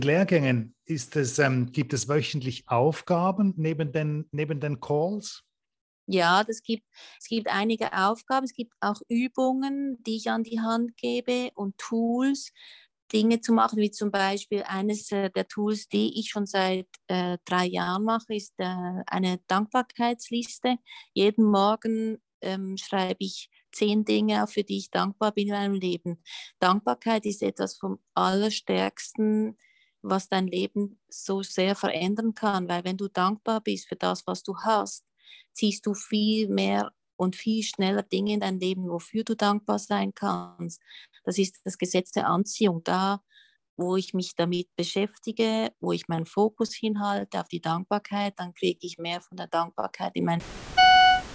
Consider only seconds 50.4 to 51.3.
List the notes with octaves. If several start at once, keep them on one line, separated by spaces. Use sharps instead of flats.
F#5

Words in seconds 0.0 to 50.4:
Lehrgängen es, ähm, gibt es wöchentlich Aufgaben neben den, neben den Calls? Ja, das gibt, es gibt einige Aufgaben, es gibt auch Übungen, die ich an die Hand gebe und Tools, Dinge zu machen, wie zum Beispiel eines äh, der Tools, die ich schon seit äh, drei Jahren mache, ist äh, eine Dankbarkeitsliste. Jeden Morgen ähm, schreibe ich zehn Dinge für die ich dankbar bin in meinem Leben. Dankbarkeit ist etwas vom Allerstärksten, was dein Leben so sehr verändern kann, weil wenn du dankbar bist für das, was du hast, ziehst du viel mehr und viel schneller Dinge in dein Leben, wofür du dankbar sein kannst. Das ist das Gesetz der Anziehung. Da, wo ich mich damit beschäftige, wo ich meinen Fokus hinhalte auf die Dankbarkeit, dann kriege ich mehr von der Dankbarkeit in mein